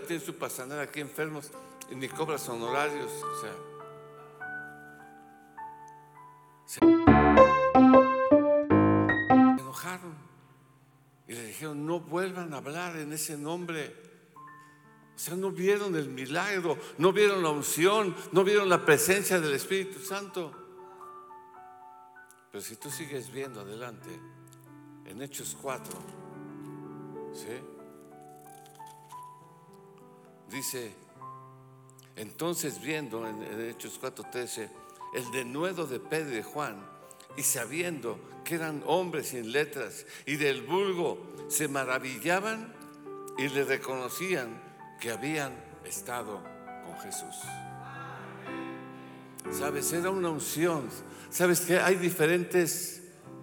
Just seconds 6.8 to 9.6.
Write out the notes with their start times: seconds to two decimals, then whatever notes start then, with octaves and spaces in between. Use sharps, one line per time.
6.82 E4
7.07 D2
7.37 C5
7.75 C4
7.94 C5
8.31 D4
8.70 G#1
9.09 A#6
9.30 C4